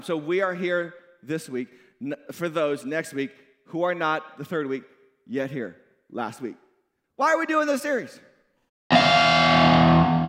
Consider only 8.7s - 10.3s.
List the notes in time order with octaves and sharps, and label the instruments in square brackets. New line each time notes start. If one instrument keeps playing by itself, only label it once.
[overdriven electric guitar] E2 F5